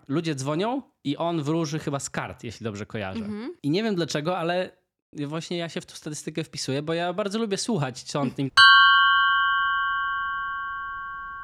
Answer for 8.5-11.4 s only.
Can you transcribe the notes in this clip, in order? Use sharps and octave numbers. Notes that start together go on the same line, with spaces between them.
C#6 F6 G6 F#7 G7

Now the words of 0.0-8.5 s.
Ludzie dzwonią i on wróży chyba z kart, jeśli dobrze kojarzę. I nie wiem dlaczego, ale właśnie ja się w tą statystykę wpisuję, bo ja bardzo lubię słuchać, co on im